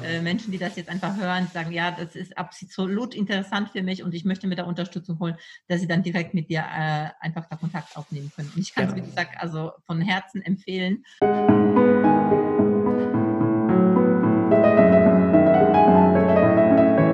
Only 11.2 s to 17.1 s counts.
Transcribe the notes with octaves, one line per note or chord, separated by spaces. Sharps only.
G#3 F#5
G#2
B3
D#3 G#5
G#3
G#2
B3
A2
A2
F#3
B3
A2
G#3 E5
D#5
F#2 E5
E5
F#2
D#3 E5
E5
F#5
G#3
G#5
F#2
A5
A3 C#5
E5
D#5
A2
E5
C#4
E5
E3 C#5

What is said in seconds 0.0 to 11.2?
die äh, Menschen, die das jetzt einfach hören, sagen, ja, das ist absolut interessant für mich und ich möchte mir da Unterstützung holen, dass sie dann direkt mit dir äh, einfach da Kontakt aufnehmen können. Und ich kann es, ja. wie gesagt, also von Herzen empfehlen.